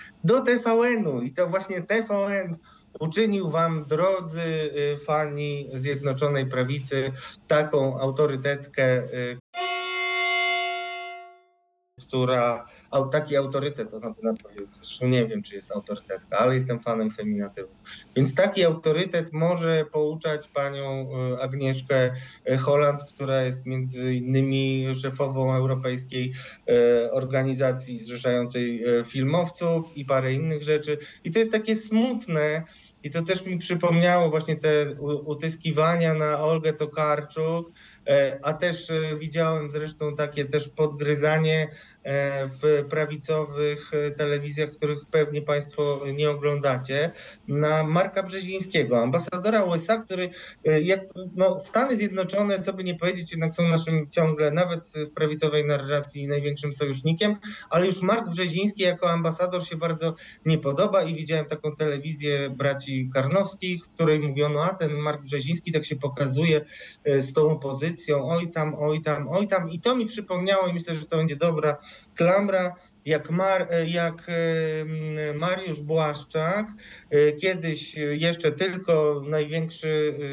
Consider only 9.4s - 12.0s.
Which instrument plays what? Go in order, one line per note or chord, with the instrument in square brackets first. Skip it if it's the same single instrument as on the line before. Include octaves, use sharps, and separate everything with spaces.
[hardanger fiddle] F#4 F5